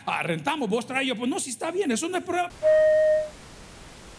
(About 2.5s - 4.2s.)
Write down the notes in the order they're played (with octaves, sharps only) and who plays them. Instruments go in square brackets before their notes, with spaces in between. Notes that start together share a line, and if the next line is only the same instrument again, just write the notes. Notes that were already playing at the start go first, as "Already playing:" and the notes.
[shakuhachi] D#5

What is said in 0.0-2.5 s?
Ah, rentamos, vos traes yo. Pues no, si está bien, eso no es problema.